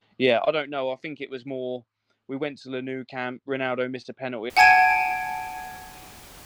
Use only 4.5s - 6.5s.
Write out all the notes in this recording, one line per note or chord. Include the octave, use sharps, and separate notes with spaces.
F#5 G#5 A5 G#6 D7 D#7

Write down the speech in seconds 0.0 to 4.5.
yeah, I don't know. I think it was more we went to the Nou Camp. Ronaldo missed a penalty.